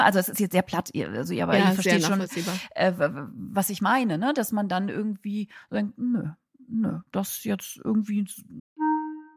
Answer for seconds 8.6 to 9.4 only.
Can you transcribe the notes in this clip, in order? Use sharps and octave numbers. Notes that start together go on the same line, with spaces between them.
D#4